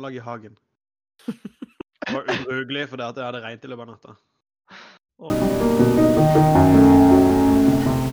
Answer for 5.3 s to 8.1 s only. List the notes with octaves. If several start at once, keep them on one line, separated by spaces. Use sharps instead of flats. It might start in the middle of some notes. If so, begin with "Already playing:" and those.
Already playing: B2 G3 D#4
G3
A#3
B2
D#4
D#3
D#3
F#2
A3
A3
F#3
A3
A3
C3
C3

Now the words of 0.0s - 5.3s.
han lå i hagen. Det var ubrukelig fordi at det hadde regnet i løpet av natta. Å,